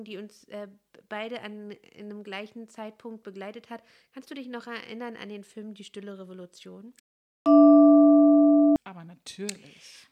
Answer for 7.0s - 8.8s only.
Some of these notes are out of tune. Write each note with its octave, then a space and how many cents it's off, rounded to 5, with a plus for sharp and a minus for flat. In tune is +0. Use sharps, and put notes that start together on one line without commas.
D4 +0 E5 +0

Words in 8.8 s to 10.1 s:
Aber natürlich.